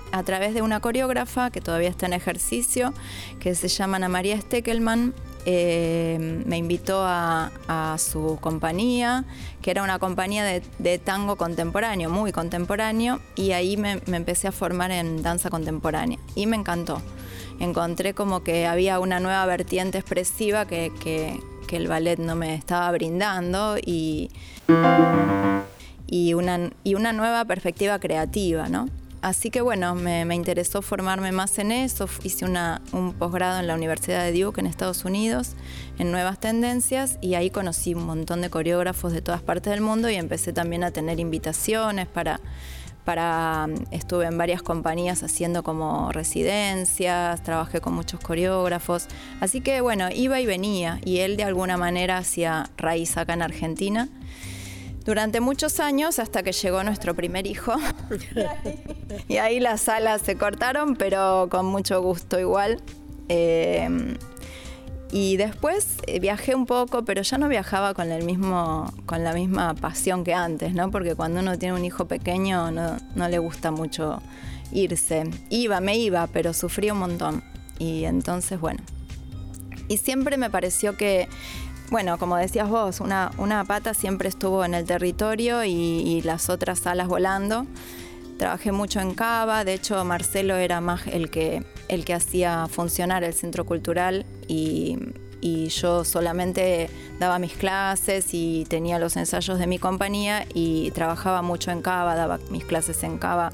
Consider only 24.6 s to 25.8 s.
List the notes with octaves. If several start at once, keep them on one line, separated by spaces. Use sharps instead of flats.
E3
C4 F5
E3
G2
G2
G2